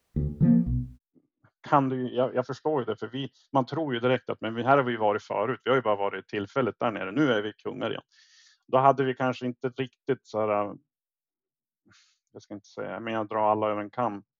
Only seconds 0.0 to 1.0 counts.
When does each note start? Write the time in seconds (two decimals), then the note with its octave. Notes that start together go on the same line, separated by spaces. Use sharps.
0.16 D2
0.41 D3 F3 A#3
0.66 B1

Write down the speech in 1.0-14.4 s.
kan du, jag, jag förstår ju det, för vi, man tror ju direkt att men här har vi varit förut. Vi har ju bara varit tillfälligt där nere. Nu är vi kungar igen. Då hade vi kanske inte riktigt så här. Jag ska inte säga, men jag drar alla över en kam.